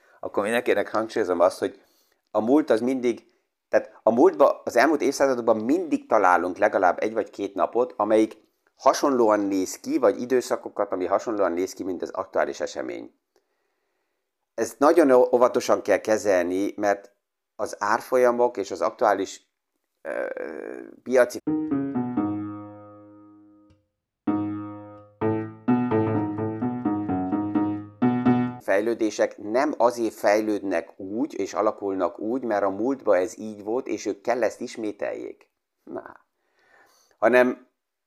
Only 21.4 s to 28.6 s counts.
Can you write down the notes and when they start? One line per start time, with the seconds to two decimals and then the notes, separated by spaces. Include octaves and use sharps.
21.47 D#3
21.71 C#3
21.95 B2
22.17 G#2
24.27 G#2
25.21 A2
25.68 B2
25.91 A2
26.07 A2
26.15 G#2
26.38 A2
26.62 B2
26.85 G#2
27.09 F#2
27.32 G#2
27.55 G#2
28.02 B2
28.26 B2